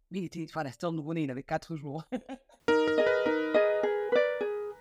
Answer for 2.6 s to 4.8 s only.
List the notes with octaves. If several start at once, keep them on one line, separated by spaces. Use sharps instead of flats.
D#4 A#4
A#4
G#4 D#5
B4
D#4 A#4
G#4 D#5
G#4
B4 D5
G#4